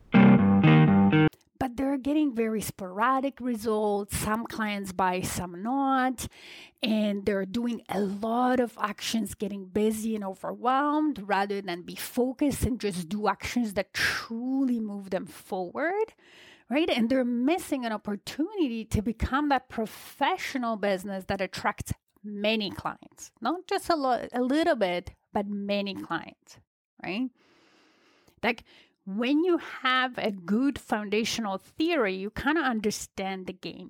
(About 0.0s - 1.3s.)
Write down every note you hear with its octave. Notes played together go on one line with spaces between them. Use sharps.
C3 G3 A#3
G2
D#3 A#3
G2
D#3